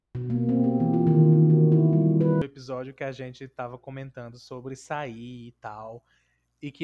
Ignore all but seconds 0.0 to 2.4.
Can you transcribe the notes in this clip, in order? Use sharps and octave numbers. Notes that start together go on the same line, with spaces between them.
B2
A#3
C4
G4
E3
F4
D#3
D#4
F#4
E4
G3
B4